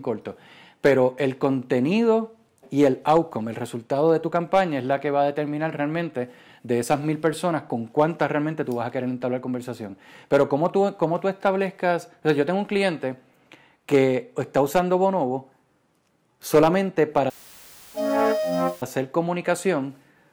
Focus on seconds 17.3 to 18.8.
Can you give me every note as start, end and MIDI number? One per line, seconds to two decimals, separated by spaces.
17.96 18.31 57
17.96 18.31 61
17.96 18.70 75
18.45 18.67 53
18.45 18.67 60